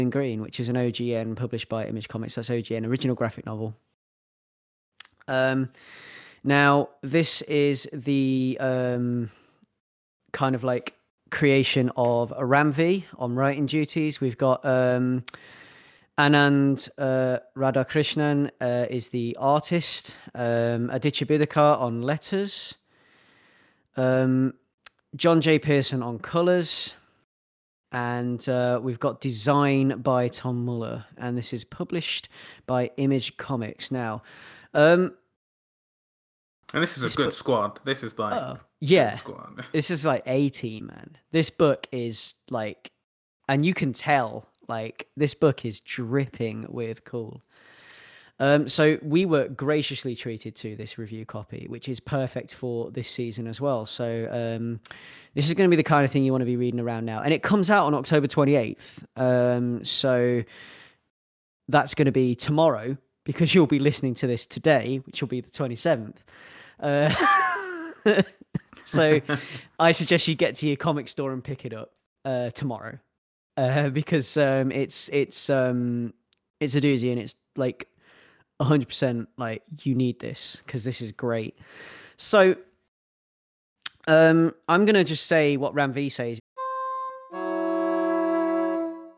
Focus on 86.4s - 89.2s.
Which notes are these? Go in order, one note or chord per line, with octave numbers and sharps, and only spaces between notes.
C5
F#3 E4 C#5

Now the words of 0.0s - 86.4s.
in Green, which is an OGN published by Image Comics. That's OGN original graphic novel. Um, now this is the um, kind of like creation of Ram V on writing duties. We've got um, Anand uh, Radhakrishnan uh, is the artist. Um, Aditya Bidikar on letters. Um, John J. Pearson on colours. And uh, we've got design by Tom Muller. And this is published by Image Comics. Now, um, And this is This a good squad. This is like oh, yeah, this is like a team, man. This book is like, and you can tell, like, this book is dripping with cool. Um, so we were graciously treated to this review copy, which is perfect for this season as well. So um, this is going to be the kind of thing you want to be reading around now, and it comes out on October twenty eighth. Um, so that's going to be tomorrow because you'll be listening to this today, which will be the twenty seventh. Uh, so I suggest you get to your comic store and pick it up uh, tomorrow uh, because um, it's it's um, it's a doozy and it's like hundred percent like you need this because this is great. So um, I'm gonna just say what Ram V says